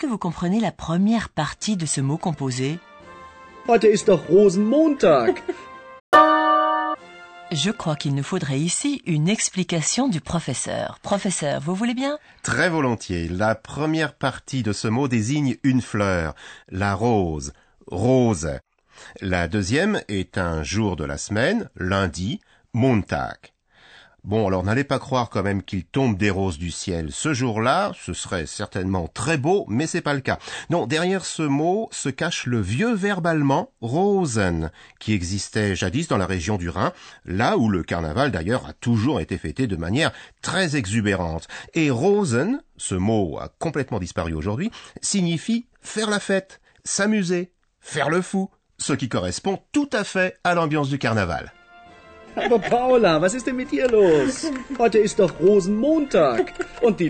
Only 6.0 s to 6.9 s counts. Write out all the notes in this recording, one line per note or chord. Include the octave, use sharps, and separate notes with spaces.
D#4 D5 F#5